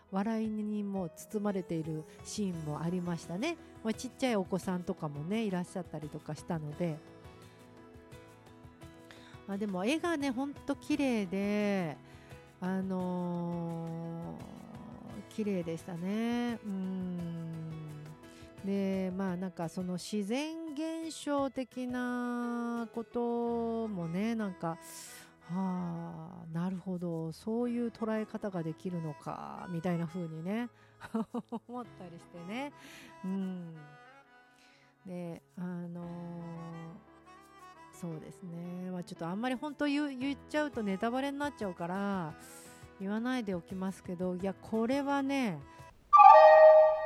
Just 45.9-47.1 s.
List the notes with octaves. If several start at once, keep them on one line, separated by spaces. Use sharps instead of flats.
D6
G#5
G5
A5
D#5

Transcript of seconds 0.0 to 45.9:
笑いにも包まれているシーンもありましたね、まあ、ちっちゃいお子さんとかもねいらっしゃったりとかしたので。あでも絵がねほんと綺麗であのー、綺麗でしたね。うん。でまあなんかその自然現象的なこともねなんかはあなるほど。そういう捉え方ができるのかみたいな風にね思ったりしてね。うん。であのー、そうですねまあちょっとあんまり本当言言っちゃうとネタバレになっちゃうから言わないでおきますけどいやこれはね